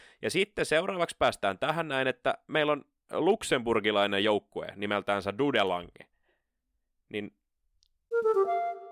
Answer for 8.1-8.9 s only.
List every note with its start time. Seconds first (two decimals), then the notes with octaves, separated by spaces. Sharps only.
8.12 A#4
8.23 A4
8.35 G4
8.46 F5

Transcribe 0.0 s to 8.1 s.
Ja sitten seuraavaksi päästään tähän näin, että meillä on luksemburgilainen joukkue nimeltäänsä Dudelange. Niin